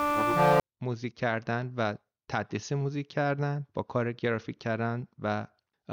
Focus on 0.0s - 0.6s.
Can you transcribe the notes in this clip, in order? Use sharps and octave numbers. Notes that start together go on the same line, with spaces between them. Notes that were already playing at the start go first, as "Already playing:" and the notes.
Already playing: D4
A2
A#2
D3 F3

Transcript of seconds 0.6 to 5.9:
موزیک کردن و تدریس موزیک کردن با کار گرافیک کردن و